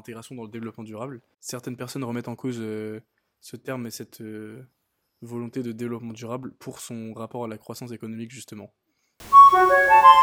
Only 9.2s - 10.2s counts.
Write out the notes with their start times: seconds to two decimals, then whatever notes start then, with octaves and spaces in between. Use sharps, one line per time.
9.32 C#6
9.53 F#4
9.69 C#5
9.89 A5
10.03 C6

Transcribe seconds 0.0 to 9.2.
intégration dans le développement durable. Certaines personnes remettent en cause euh, ce terme et cette volonté de développement durable pour son rapport à la croissance économique, justement.